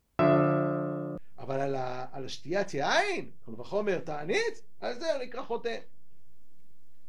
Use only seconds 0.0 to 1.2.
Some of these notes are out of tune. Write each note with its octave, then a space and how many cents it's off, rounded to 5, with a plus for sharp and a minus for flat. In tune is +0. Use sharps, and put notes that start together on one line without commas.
D3 +0 F3 +30 E5 +10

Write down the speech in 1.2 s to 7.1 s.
אבל על, ה, על השתיית יין, כל וחומר תענית, על זה הוא נקרא חוטא.